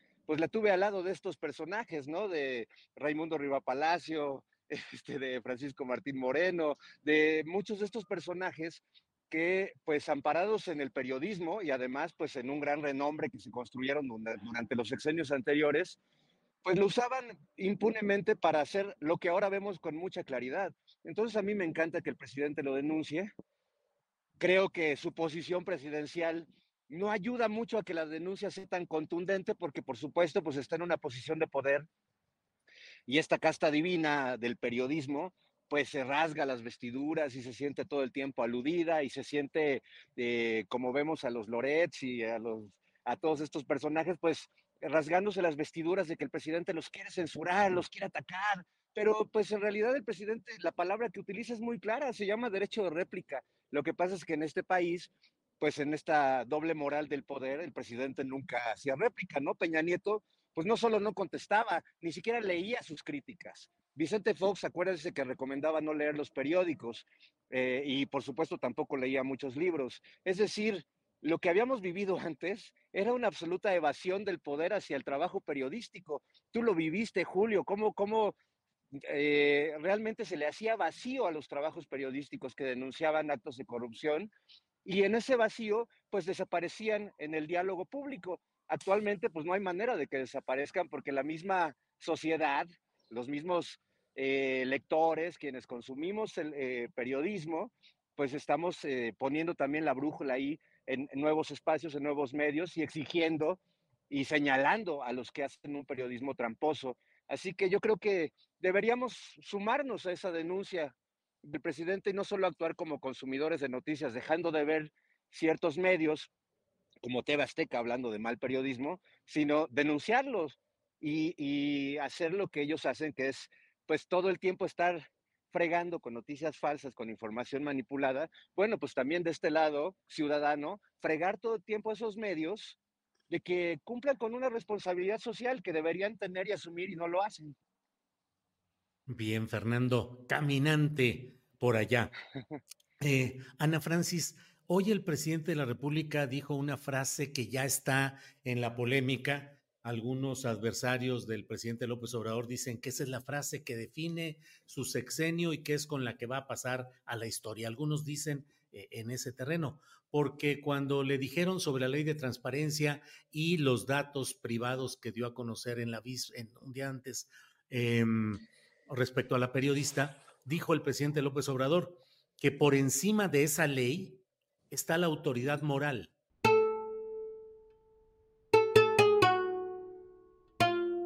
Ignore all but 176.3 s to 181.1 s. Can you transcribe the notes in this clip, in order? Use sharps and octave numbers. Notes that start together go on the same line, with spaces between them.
A4
A4
A4
G#4
F#4
F4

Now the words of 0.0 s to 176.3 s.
pues la tuve al lado de estos personajes, ¿no? De Raimundo Riva Palacio, este, de Francisco Martín Moreno, de muchos de estos personajes que pues amparados en el periodismo y además pues en un gran renombre que se construyeron durante los sexenios anteriores, pues lo usaban impunemente para hacer lo que ahora vemos con mucha claridad. Entonces a mí me encanta que el presidente lo denuncie. Creo que su posición presidencial no ayuda mucho a que la denuncia sea tan contundente porque por supuesto pues está en una posición de poder y esta casta divina del periodismo pues se rasga las vestiduras y se siente todo el tiempo aludida y se siente, eh, como vemos a los Lorets y a, a todos estos personajes, pues rasgándose las vestiduras de que el presidente los quiere censurar, los quiere atacar, pero pues en realidad el presidente, la palabra que utiliza es muy clara, se llama derecho de réplica. Lo que pasa es que en este país, pues en esta doble moral del poder, el presidente nunca hacía réplica, ¿no? Peña Nieto, pues no solo no contestaba, ni siquiera leía sus críticas. Vicente Fox, acuérdense que recomendaba no leer los periódicos eh, y por supuesto tampoco leía muchos libros. Es decir, lo que habíamos vivido antes era una absoluta evasión del poder hacia el trabajo periodístico. Tú lo viviste, Julio, cómo, cómo eh, realmente se le hacía vacío a los trabajos periodísticos que denunciaban actos de corrupción y en ese vacío pues desaparecían en el diálogo público. Actualmente pues no hay manera de que desaparezcan porque la misma sociedad los mismos eh, lectores, quienes consumimos el eh, periodismo, pues estamos eh, poniendo también la brújula ahí en, nuevos espacios, en nuevos medios y exigiendo y señalando a los que hacen un periodismo tramposo. Así que yo creo que deberíamos sumarnos a esa denuncia del presidente y no solo actuar como consumidores de noticias, dejando de ver ciertos medios como TV Azteca hablando de mal periodismo, sino denunciarlos y, hacer lo que ellos hacen, que es pues todo el tiempo estar fregando con noticias falsas, con información manipulada, bueno, pues también de este lado, ciudadano, fregar todo el tiempo esos medios de que cumplan con una responsabilidad social que deberían tener y asumir y no lo hacen. Bien, Fernando, caminante por allá. Eh, Ana Francis, hoy el presidente de la República dijo una frase que ya está en la polémica algunos adversarios del presidente López Obrador dicen que esa es la frase que define su sexenio y que es con la que va a pasar a la historia. Algunos dicen eh, en ese terreno, porque cuando le dijeron sobre la ley de transparencia y los datos privados que dio a conocer en la vis en un día antes em, respecto a la periodista, dijo el presidente López Obrador que por encima de esa ley está la autoridad moral,